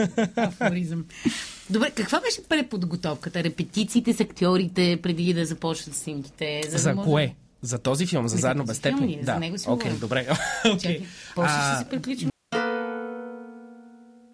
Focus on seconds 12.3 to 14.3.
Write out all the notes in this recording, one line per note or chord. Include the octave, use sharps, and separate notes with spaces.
A#3 B3 A4 B4